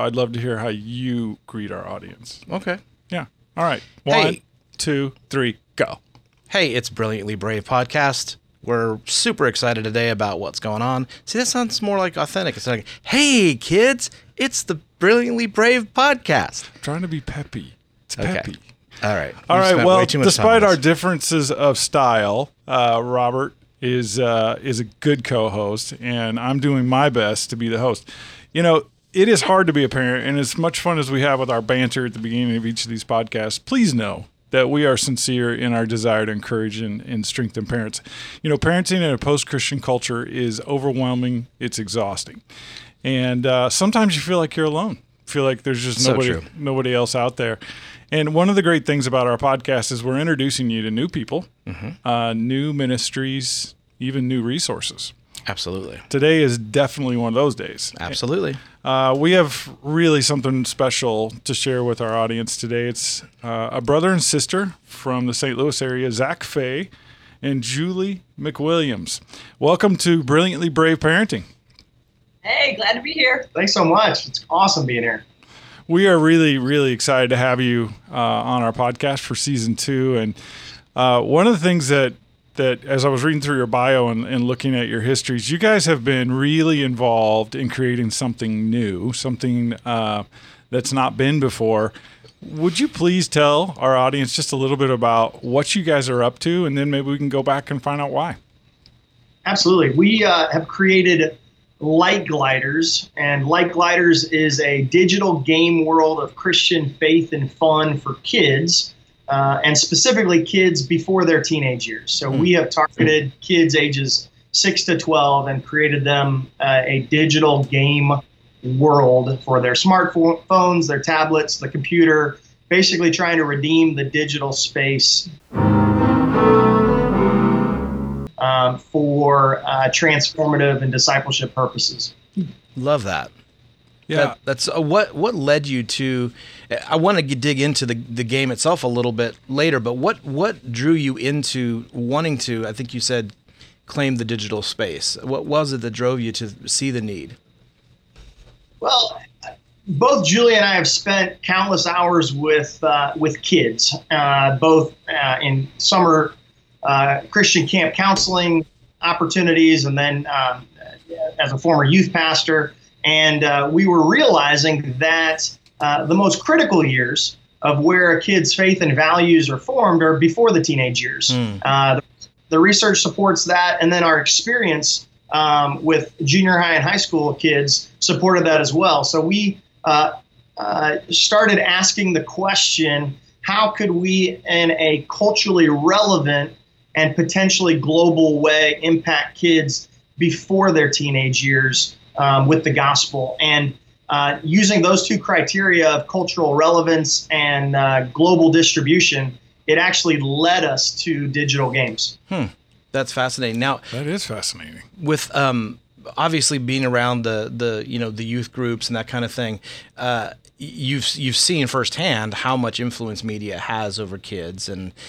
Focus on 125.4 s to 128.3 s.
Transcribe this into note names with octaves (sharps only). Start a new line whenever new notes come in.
D#2 G#2 C3 D#3 E3
A#2 D#3 E3 C4
B1 D#3 F#3 A3 B3 C#4
F1 D3 B3
C3 E3 G3 G#3 A#3
C#2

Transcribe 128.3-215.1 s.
um, for uh, transformative and discipleship purposes. Love that. Yeah. That, that's uh, what what led you to. I want to dig into the the game itself a little bit later, but what what drew you into wanting to? I think you said claim the digital space. What was it that drove you to see the need? Well, both Julie and I have spent countless hours with uh, with kids, uh, both uh, in summer uh, Christian camp counseling opportunities, and then um, as a former youth pastor. And uh, we were realizing that uh, the most critical years of where a kid's faith and values are formed are before the teenage years. Uh, the, the research supports that, and then our experience um, with junior high and high school kids supported that as well. So we uh, uh, started asking the question how could we, in a culturally relevant and potentially global way, impact kids before their teenage years um, with the gospel? And uh, using those two criteria of cultural relevance and uh, global distribution, it actually led us to digital games. Hmm. That's fascinating. Now, that is fascinating. With um, obviously being around the the you know the youth groups and that kind of thing, uh, you've you've seen firsthand how much influence media has over kids, and